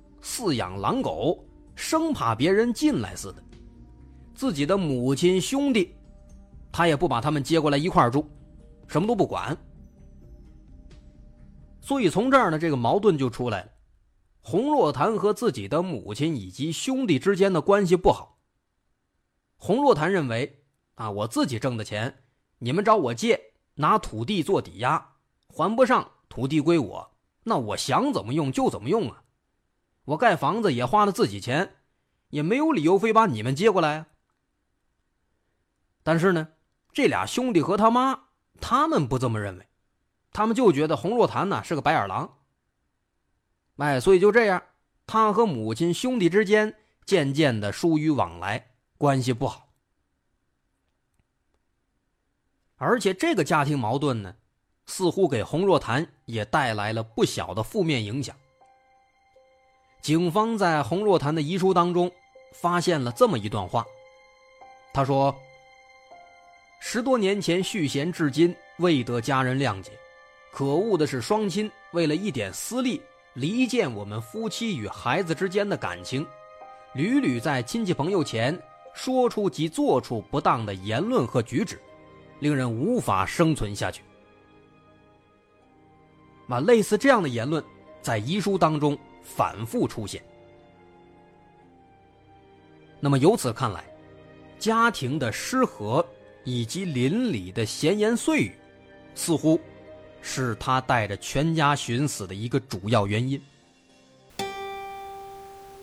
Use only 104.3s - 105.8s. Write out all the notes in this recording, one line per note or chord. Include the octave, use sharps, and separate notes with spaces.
G4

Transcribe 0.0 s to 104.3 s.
饲养狼狗，生怕别人进来似的。自己的母亲兄弟，他也不把他们接过来一块住，什么都不管。所以从这儿呢，这个矛盾就出来了。洪若潭和自己的母亲以及兄弟之间的关系不好。洪若潭认为，啊，我自己挣的钱，你们找我借，拿土地做抵押，还不上，土地归我，那我想怎么用就怎么用啊。我盖房子也花了自己钱，也没有理由非把你们接过来啊。但是呢，这俩兄弟和他妈，他们不这么认为，他们就觉得洪若潭呢是个白眼狼。哎，所以就这样，他和母亲兄弟之间渐渐的疏于往来，关系不好。而且这个家庭矛盾呢，似乎给洪若潭也带来了不小的负面影响。警方在洪若潭的遗书当中发现了这么一段话，他说。十多年前续弦，至今未得家人谅解。可恶的是，双亲为了一点私利，离间我们夫妻与孩子之间的感情，屡屡在亲戚朋友前说出及做出不当的言论和举止，令人无法生存下去。那类似这样的言论，在遗书当中反复出现。那么由此看来，家庭的失和。以及邻里的闲言碎语，似乎是他带着全家寻死的一个主要原因。